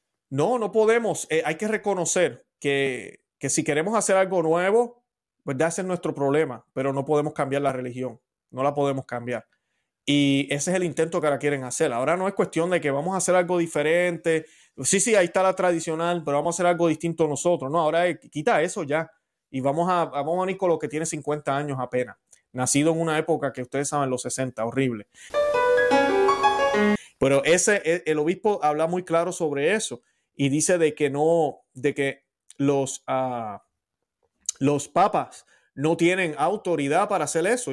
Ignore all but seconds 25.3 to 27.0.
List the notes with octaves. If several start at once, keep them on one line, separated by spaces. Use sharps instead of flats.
D5
B4
G#6
C#4
G4
C#6
G#5
C#5
G#3